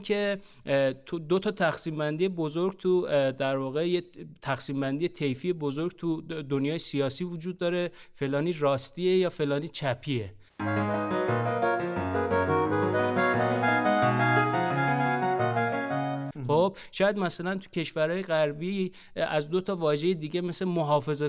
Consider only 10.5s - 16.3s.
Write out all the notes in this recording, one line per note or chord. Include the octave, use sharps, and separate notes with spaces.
G#2
C#5 F5
G#3
B4 D#5
D#4
F#3 B4 D#5
A#2 B4 D#5
A#3 B4 D#5
F4 A#4 C#5
F3
F#2
A#3 G#4 B4
F#2 A#4 C#5
D#3 F#4 A#4
G#2
G#4 B4
F#3
B4 D#5
B3
F#3 C#5 F5
A#2
D#5 F#5
B3
F5 G#5
D#4
G#3 D#5 F#5
B2
D#4 F5 G#5
G#4
F3 F#5 A#5
C#3
F5 G#5
B3
F5 G#5
F#4
F#3 F#5 A#5
A#2 D#5 F#5
A#3 F5 G#5
C#4 F5 G#5
C#3 D#5 F#5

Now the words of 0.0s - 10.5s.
که تو دو تا تقسیم بندی بزرگ تو در واقع یه تقسیم بندی طیفی بزرگ تو دنیای سیاسی وجود داره. فلانی یا فلانی چپیه؟